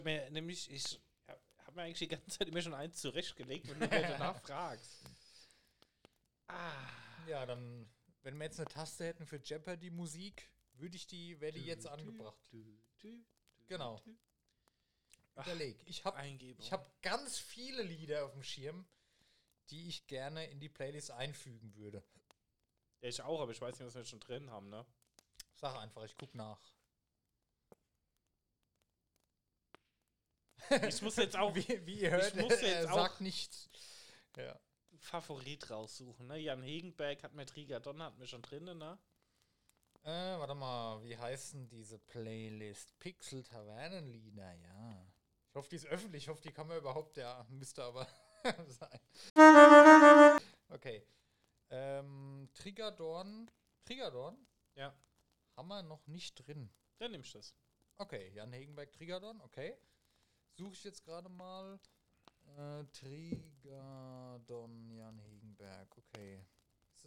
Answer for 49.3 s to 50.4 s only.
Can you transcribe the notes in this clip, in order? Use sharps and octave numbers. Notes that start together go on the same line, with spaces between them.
D#4
D4
D4
D#4
D4
D4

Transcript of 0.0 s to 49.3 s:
habe mir nämlich, ich habe mir eigentlich die ganze Zeit immer schon eins zurechtgelegt, wenn du mir danach fragst. Ja, dann, wenn wir jetzt eine Taste hätten für Jeopardy Musik, würde ich die, wäre die jetzt angebracht. Genau. Überleg. Ich habe hab ganz viele Lieder auf dem Schirm, die ich gerne in die Playlist einfügen würde. Ja, ich auch, aber ich weiß nicht, was wir schon drin haben, ne? Sag einfach, ich guck nach. Ich muss jetzt auch Wie, wie ihr hört, Ich muss jetzt auch- sagt nichts. Ja. Favorit raussuchen, ne? Jan Hegenberg hat mir Trigadon, hat mir schon drin, ne? Äh, warte mal, wie heißen diese Playlist? Pixel Tavernenlieder, ja. Ich hoffe, die ist öffentlich. Ich hoffe, die kann man überhaupt, ja, müsste aber sein.